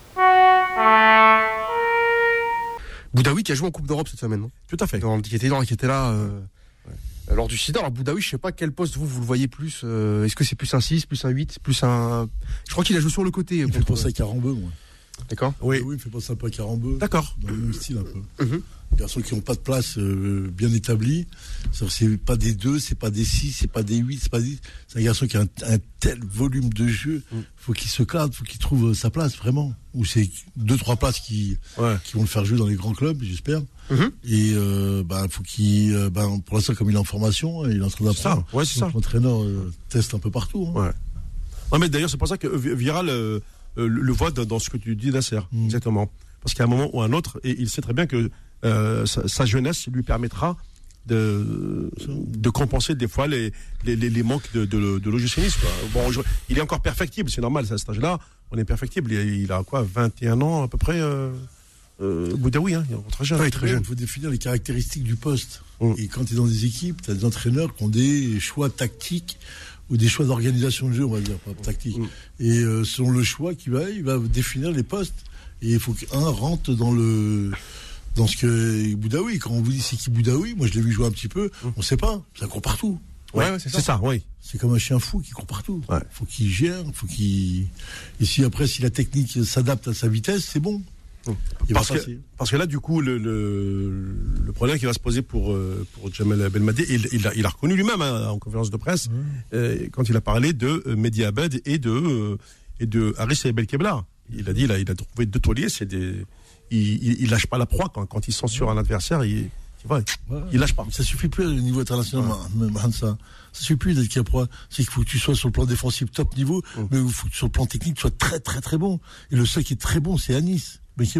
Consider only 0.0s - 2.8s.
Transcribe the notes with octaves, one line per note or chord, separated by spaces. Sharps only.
F#4
A3
A#4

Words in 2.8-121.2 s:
Boudaoui qui a joué en Coupe d'Europe cette semaine, non? Tout à fait. Dans- qui était là, qui était là euh, euh, lors du SIDA. Alors Boudaoui, je sais pas quel poste vous vous le voyez plus. euh, Est-ce que c'est plus un 6, plus un 8, plus un. Je crois qu'il a joué sur le côté. Il me fait contre- penser à Carambeu, moi. D'accord. Oui. oui, il me fait penser un peu à Carambeu. D'accord. Dans le même style, un peu. Mhm. Garçons qui n'ont pas de place euh, bien établie. C'est pas des 2, c'est pas des 6, c'est pas des 8, c'est pas des... C'est un garçon qui a un, un tel volume de jeu. Mm. Faut qu'il se cadre, faut qu'il trouve euh, sa place, vraiment. Ou c'est deux, trois places qui, Ouais. qui vont le faire jouer dans les grands clubs, j'espère. Mhm. Et euh, ben faut qu'il, euh, ben pour l'instant comme il est en formation, il est en train C'est ça. d'apprendre. Ouais, c'est ça. L'entraîneur teste un peu partout. hein. Ouais. Non, mais d'ailleurs, c'est pour ça que Vi- Viral le voit dans, dans ce que tu dis, Nasser. Mm. Exactement. Parce qu'à un moment ou à un autre, et il sait très bien que euh, sa, sa jeunesse lui permettra de, de compenser des fois les, les, les, les manques de, de, de. Bon, je- il est encore perfectible, c'est normal, à cet âge-là, on est perfectible. Il, il a quoi, 21 ans à peu près euh, euh, Boudaoui, hein, il est très jeune. Ouais, très jeune. Il faut définir les caractéristiques du poste. Mm. Et quand tu es dans des équipes, tu as des entraîneurs qui ont des choix tactiques ou des choix d'organisation de jeu, on va dire, pas tactique. Mm. Et euh, selon le choix qu'il va, il va définir les postes. Et il faut qu'un rentre dans le dans ce que Boudaoui. Quand on vous dit c'est qui Boudaoui, moi je l'ai vu jouer un petit peu, Mm. on sait pas, ça court partout. Ouais, c'est ça. ça, oui. C'est comme un chien fou qui court partout. Ouais. Faut qu'il gère, faut qu'il. Et si après, si la technique s'adapte à sa vitesse, c'est bon. Il Parce que, passer. parce que là, du coup, le, le, le problème qui va se poser pour, euh, pour Jamel Belmadi, il, il, a, il a reconnu lui-même hein, en conférence de presse, euh, quand il a parlé de euh, Mehdi Abed et de, euh, et de Haris Belkebla. Il a dit, il a, il a trouvé deux tauliers, c'est des, il, il, il lâche pas la proie quand, quand il sent sur un adversaire, il, tu vois, Ouais. il lâche pas. Ça suffit plus au niveau international, Ma- Hansa. Ça suffit plus d'être capable. C'est qu'il faut que tu sois sur le plan défensif top niveau, Mm. mais il faut que sur le plan technique, tu sois très très très bon. Et le seul qui est très bon, c'est Anis.